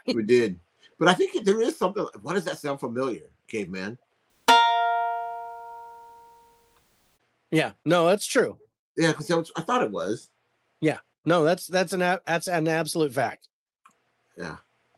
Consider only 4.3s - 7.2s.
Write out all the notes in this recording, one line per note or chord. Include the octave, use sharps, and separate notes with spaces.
A#4 F5 A#5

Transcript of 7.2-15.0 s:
yeah, no, that's true. Yeah, because I thought it was. Yeah, no, that's that's an that's an absolute fact. Yeah.